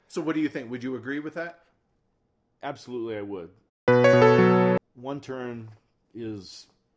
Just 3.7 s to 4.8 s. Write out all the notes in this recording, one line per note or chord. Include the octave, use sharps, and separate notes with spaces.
B2 B4
C#5
B2
A4
F#3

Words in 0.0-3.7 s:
So, what do you think? Would you agree with that? Absolutely I would.